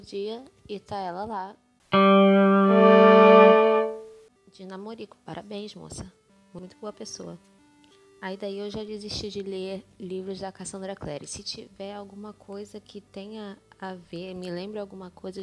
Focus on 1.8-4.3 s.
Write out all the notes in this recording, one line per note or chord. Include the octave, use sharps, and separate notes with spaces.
G3
A3 D5